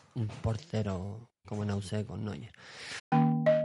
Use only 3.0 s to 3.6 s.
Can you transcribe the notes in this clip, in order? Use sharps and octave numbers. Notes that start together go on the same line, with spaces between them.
D#3 A#3 C#4 G5
D#5